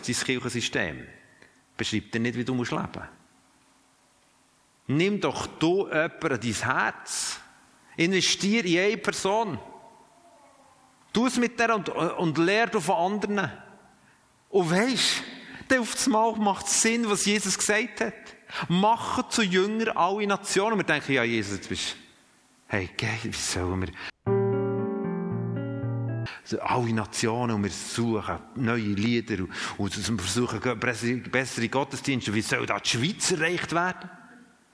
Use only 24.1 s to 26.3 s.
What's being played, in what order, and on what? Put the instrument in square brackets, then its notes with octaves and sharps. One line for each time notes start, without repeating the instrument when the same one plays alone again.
[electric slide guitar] A#2 [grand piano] G3 G4
[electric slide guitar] C#4
A3
F3
A#2
C#4
A#2
E4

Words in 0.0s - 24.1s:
Dein Kirchensystem beschreibt dir nicht, wie du musst leben Nimm doch du jemanden an dein Herz. Investier in eine Person. Tu es mit der und, und lehr du von anderen. Und weisst, dann auf das Mal macht es Sinn, was Jesus gesagt hat. Machen zu Jünger alle Nationen. Und wir denken, ja, Jesus, jetzt bist Hey, wie sollen